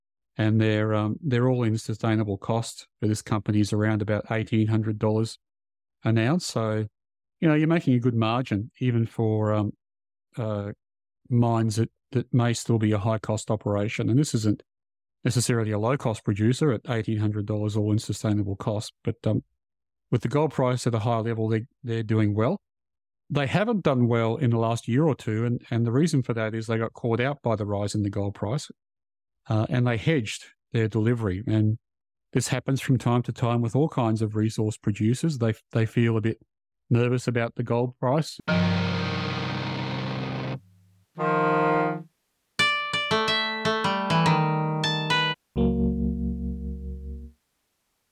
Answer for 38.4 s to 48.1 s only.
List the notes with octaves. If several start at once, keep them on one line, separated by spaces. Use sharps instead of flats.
C2 G2 D#3 F3
D#3 F3
D5
D5
A3
E5
A3
G3
E3
D#3
A5
B4
C#2 F#3 A#3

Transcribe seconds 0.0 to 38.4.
And their, um, their all in sustainable cost for this company is around about $1,800 an ounce. So, you know, you're making a good margin even for, um, uh, mines that, that may still be a high cost operation. And this isn't necessarily a low cost producer at $1,800 all in sustainable cost, but, um, with the gold price at a high level, they, they're doing well. They haven't done well in the last year or two. And, and the reason for that is they got caught out by the rise in the gold price uh, and they hedged their delivery. And this happens from time to time with all kinds of resource producers. They, they feel a bit nervous about the gold price